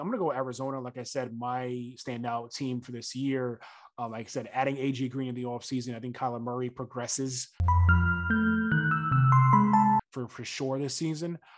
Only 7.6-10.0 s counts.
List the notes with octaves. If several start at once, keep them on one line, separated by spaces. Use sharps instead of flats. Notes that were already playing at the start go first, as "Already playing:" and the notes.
Already playing: F2
B5
F3 F6
A3 G6
D#3 F#6
E6
C3 E6
C6
G#3 B5
A5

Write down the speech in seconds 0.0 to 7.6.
I'm going to go Arizona. Like I said, my standout team for this year. Um, like I said, adding AJ Green in the offseason, I think Kyler Murray progresses